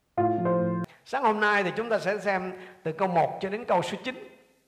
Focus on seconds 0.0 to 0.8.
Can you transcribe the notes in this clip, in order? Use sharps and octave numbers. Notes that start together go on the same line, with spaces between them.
A2 F4
F3
C5
A2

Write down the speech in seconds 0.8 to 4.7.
Sáng hôm nay thì chúng ta sẽ xem từ câu 1 cho đến câu số 9